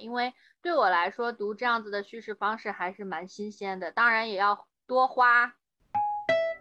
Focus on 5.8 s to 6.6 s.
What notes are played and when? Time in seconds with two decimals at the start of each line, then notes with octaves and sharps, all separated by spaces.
5.95 G#5
6.29 E5 B6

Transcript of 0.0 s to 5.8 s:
因为对我来说，读这样子的叙事方式还是蛮新鲜的。当然，也要多花